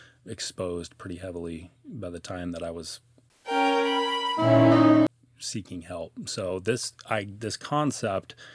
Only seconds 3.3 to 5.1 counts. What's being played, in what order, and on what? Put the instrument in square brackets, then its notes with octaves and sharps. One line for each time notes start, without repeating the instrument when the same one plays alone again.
[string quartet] C#4 A#4 G5
B5
[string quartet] A#2 D#3 C#4 [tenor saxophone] E4
[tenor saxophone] D#4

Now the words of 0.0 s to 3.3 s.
exposed pretty heavily by the time that I was